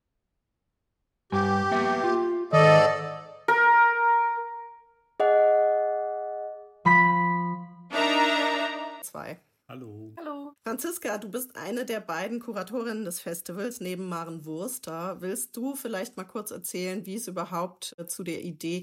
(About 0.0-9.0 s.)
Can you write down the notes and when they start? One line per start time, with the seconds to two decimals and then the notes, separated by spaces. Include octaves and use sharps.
1.32 G2 G4 G#5
1.71 A#3 B3 E5
2.04 F4
2.53 G#2 D#3 A4 D5 D#5
3.48 A#4
5.20 G#4 D#5 F#5
6.85 F3 B5 B6
7.93 D4 D#4 A#4 E5 A#5